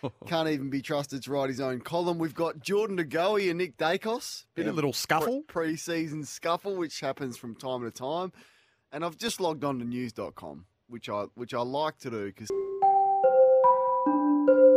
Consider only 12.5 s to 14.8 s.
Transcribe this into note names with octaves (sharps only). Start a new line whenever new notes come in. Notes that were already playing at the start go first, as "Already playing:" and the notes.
Already playing: G4
G5
C5
B5
D4
C5